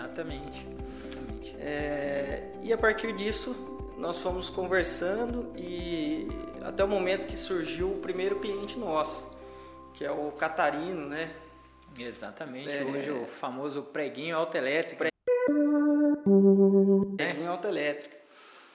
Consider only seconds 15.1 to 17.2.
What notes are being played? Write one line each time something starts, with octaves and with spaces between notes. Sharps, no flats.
B4
D4
G3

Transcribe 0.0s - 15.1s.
Exatamente. É, e a partir disso, nós fomos conversando e até o momento que surgiu o primeiro cliente nosso, que é o Catarino, né? Exatamente, é, hoje o famoso preguinho autoelétrico, né?